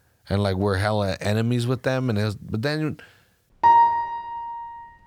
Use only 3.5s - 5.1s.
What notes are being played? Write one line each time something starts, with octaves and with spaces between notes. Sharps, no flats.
A#5